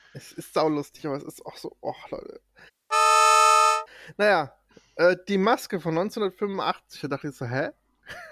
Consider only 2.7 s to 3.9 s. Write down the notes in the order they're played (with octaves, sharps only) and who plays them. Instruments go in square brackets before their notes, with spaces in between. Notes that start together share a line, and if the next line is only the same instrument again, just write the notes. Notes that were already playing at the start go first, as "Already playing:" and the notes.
[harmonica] A4 D#5